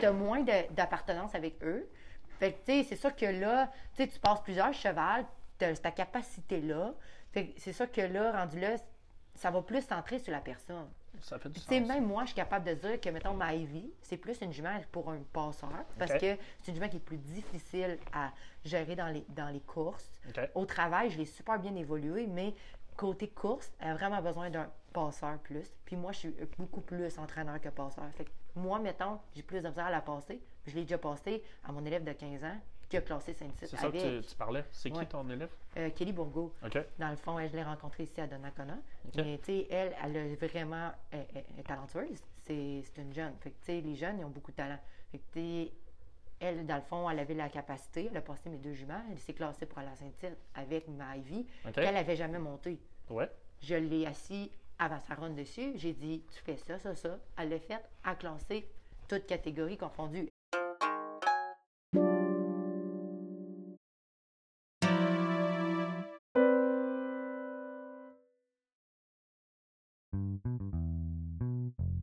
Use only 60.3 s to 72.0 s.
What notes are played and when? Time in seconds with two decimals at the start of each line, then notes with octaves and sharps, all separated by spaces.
60.53 F3
60.81 D#3 G#3 C#6
61.22 F#3 G#5
61.93 F#3 G3 D4 F4 G4 D5
64.82 F3 F#3 E4 D5
66.35 C4 B4 D5
70.13 G2
70.45 B2
70.60 G2
70.73 E2
71.41 B2
71.79 F1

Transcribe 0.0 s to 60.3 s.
Tu as moins d'appartenance avec eux. Fait que, tu sais, c'est sûr que là, tu sais, tu passes plusieurs chevals, tu as ta capacité-là. C'est sûr que là, rendu là, ça va plus centrer sur la personne. Ça fait du sens. même moi, je suis capable de dire que, mettons, ma Ivy, c'est plus une jument pour un passeur parce que c'est une jument qui est plus difficile à gérer dans les, dans les courses. Au travail, je l'ai super bien évolué, mais côté course, elle a vraiment besoin d'un passeur plus. Puis moi, je suis beaucoup plus entraîneur que passeur. Fait que moi, mettons, j'ai plus de misère à la passer. Je l'ai déjà passé à mon élève de 15 ans qui a classé Saint-Tite C'est ça avec que tu, tu parlais? C'est qui Ouais. ton élève? euh, Kelly Bourgo. OK. Dans le fond, elle, je l'ai rencontrée ici à Donnacona. Mais tu sais, elle, elle est vraiment elle, elle est talentueuse. C'est une jeune. Fait que tu sais, les jeunes, ils ont beaucoup de talent. Fait que tu sais, elle, dans le fond, elle avait la capacité. Elle a passé mes deux juments. Elle s'est classée pour aller à Saint-Tite avec ma Ivy OK. qu'elle n'avait jamais montée. Ouais. Je l'ai assis avant sa run dessus. J'ai dit, tu fais ça, ça, ça. Elle l'a fait, a classé toutes catégories confondues.